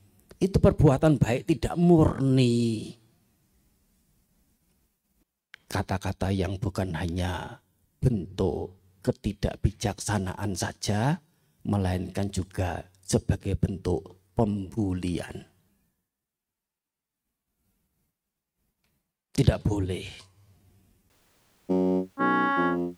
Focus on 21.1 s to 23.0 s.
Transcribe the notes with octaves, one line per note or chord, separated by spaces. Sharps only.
F#2
B1 C#4
F2